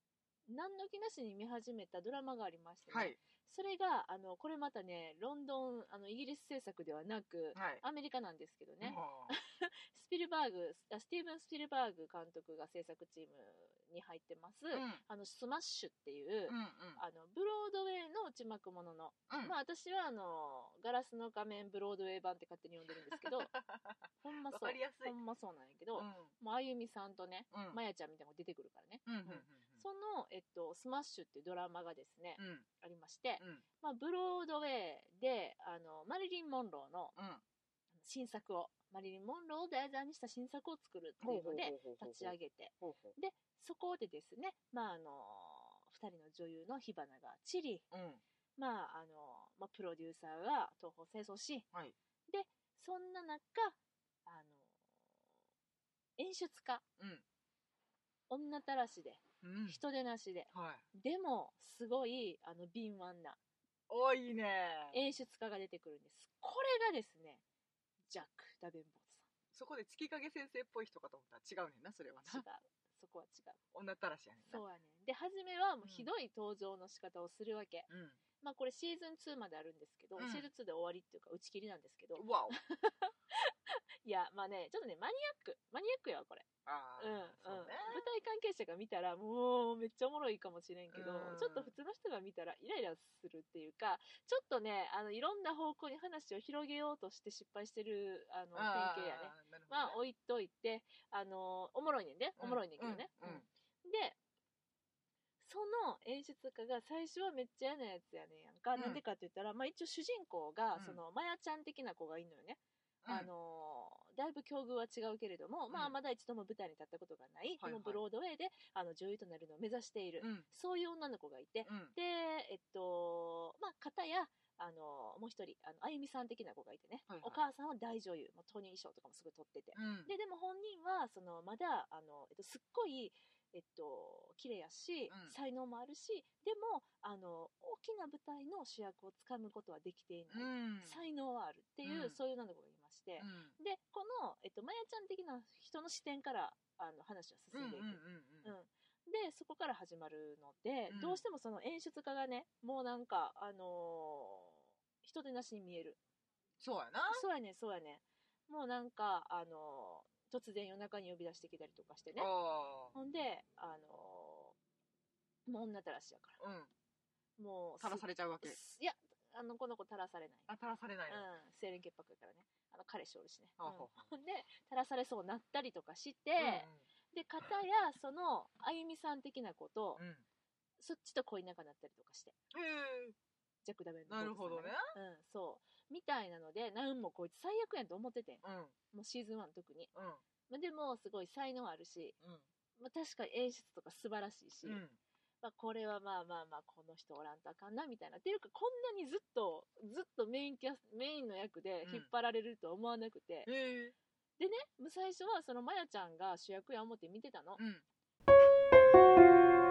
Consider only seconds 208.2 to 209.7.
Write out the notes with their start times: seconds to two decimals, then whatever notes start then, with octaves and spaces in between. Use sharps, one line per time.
208.28 C#5
208.72 C5
208.94 F#4
209.17 F4